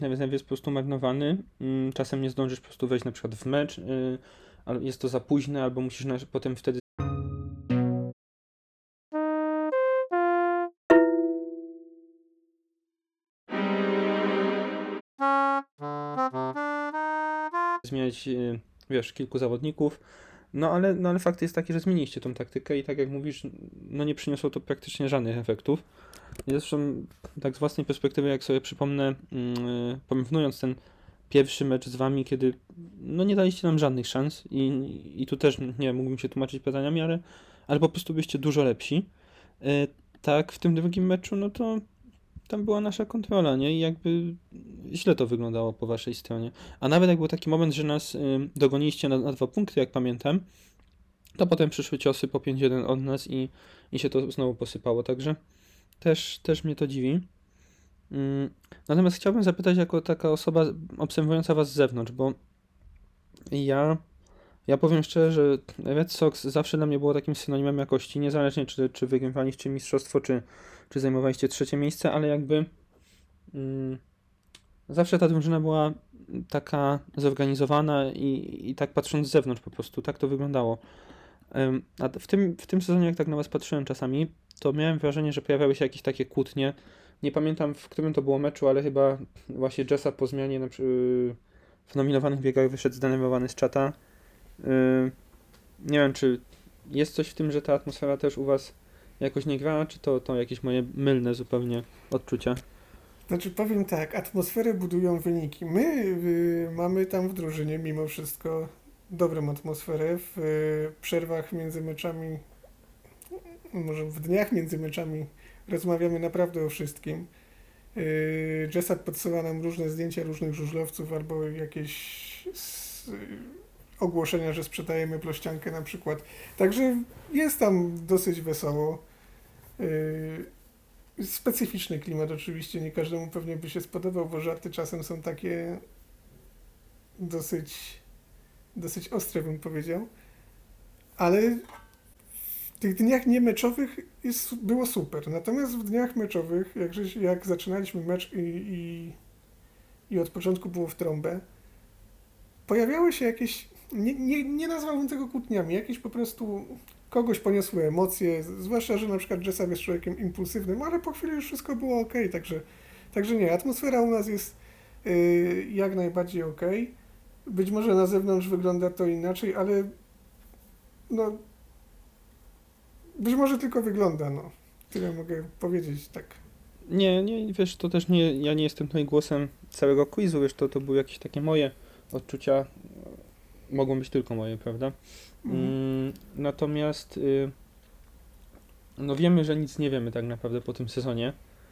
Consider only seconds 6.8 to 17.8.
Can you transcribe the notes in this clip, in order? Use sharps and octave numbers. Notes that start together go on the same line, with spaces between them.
E2 G2 C#3 D#6
B2 F#3 B3
D#4
C5
F4
E4 F4 B4 E5
G3 G#3 B3 C4 D#4 G4
C#4
D3
C4
C3
D4
D#4
F4